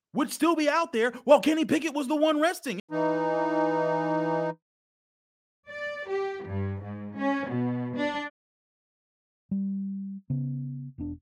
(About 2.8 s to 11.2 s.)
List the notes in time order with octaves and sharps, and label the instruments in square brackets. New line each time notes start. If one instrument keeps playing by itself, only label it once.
[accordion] E3 D#4
[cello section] D5
G4
G2
G#2
C#4
B2
D4
[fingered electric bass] G3
C#3 B3
E1 B3 D4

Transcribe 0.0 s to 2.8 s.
would still be out there while Kenny Pickett was the one resting.